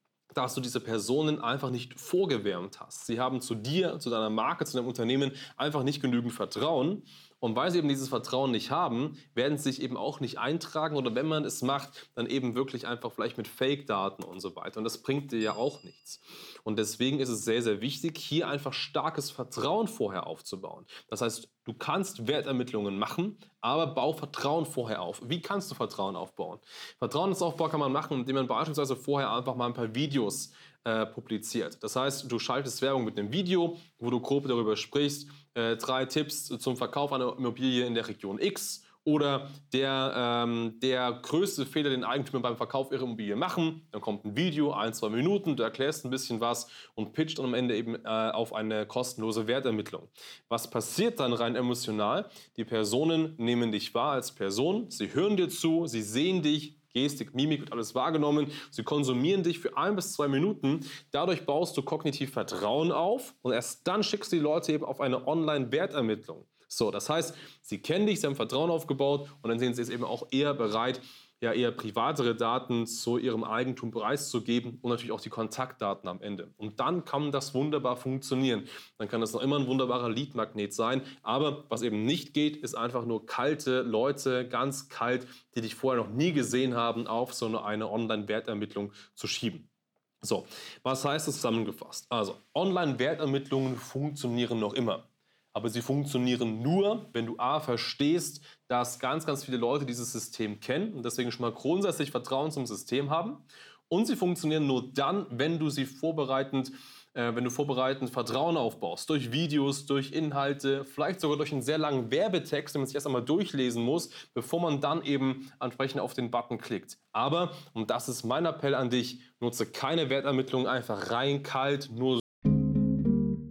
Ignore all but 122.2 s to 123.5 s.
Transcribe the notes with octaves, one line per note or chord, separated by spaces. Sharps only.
D2 D3 G#3 C4
G#3 C4
C4
G3 A#3